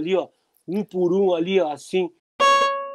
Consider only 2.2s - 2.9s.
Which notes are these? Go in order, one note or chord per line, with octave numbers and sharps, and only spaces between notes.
C#5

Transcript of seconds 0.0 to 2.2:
Ali, ó, um por um ali, ó, assim.